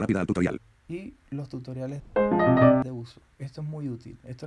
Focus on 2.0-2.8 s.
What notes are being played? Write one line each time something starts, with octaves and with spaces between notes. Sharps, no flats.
G#3 C5
F3
D#5
C3
D#5
C3 D5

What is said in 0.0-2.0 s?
rápida al tutorial. y los tutoriales